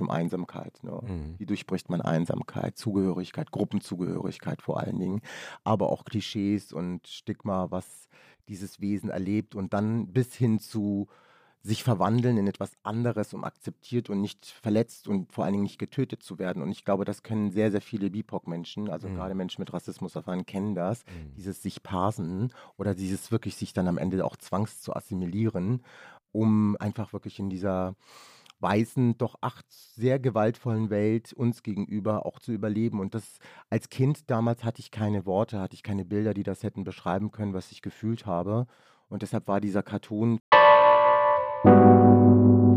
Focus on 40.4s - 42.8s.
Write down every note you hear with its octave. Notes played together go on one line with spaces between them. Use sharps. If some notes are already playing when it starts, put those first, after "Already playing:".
C5 D5 A5 B5 C#6
G#2 G3 B3 F#4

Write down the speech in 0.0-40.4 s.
um Einsamkeit. Ne? Mhm. Wie durchbricht man Einsamkeit, Zugehörigkeit, Gruppenzugehörigkeit vor allen Dingen, aber auch Klischees und Stigma, was dieses Wesen erlebt und dann bis hin zu sich verwandeln in etwas anderes, um akzeptiert und nicht verletzt und vor allen Dingen nicht getötet zu werden. Und ich glaube, das können sehr, sehr viele BIPOC-Menschen, also Mhm. gerade Menschen mit Rassismus erfahren, kennen das, dieses sich parsen oder dieses wirklich sich dann am Ende auch zwangs zu assimilieren, um einfach wirklich in dieser weißen, doch acht sehr gewaltvollen Welt uns gegenüber auch zu überleben. Und das als Kind damals hatte ich keine Worte, hatte ich keine Bilder, die das hätten beschreiben können, was ich gefühlt habe. Und deshalb war dieser Cartoon